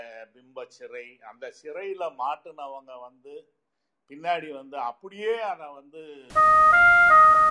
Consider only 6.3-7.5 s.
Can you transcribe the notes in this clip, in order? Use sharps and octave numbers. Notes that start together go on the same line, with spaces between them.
D#5
F5
D#5
D#5